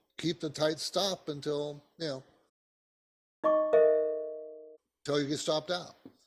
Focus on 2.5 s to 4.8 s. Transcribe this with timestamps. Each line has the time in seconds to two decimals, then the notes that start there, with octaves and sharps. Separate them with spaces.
3.44 D#4 D#5 C#6 D6
3.73 A4 A#4 C5 D#5 E5